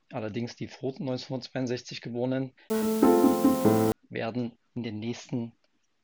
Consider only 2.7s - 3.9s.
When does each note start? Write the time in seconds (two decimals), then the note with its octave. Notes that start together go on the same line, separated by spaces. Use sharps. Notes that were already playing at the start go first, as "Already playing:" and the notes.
Already playing: A3
2.82 A3
3.02 C4 F4 A4
3.23 C4
3.44 C4
3.65 A2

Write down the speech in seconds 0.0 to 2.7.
Allerdings die vor 1962 Geborenen